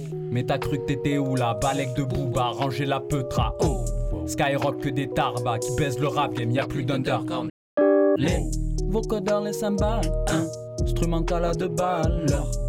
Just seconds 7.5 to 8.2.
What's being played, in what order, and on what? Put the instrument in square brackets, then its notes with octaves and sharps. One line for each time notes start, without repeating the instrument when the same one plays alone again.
[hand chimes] D4 G4 D5